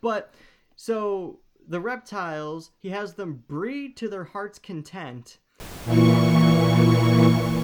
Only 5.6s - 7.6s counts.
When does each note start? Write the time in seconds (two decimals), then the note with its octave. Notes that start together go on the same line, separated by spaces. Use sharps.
5.84 A#2 E3 C#6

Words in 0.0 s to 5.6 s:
But so the reptiles, he has them breed to their heart's content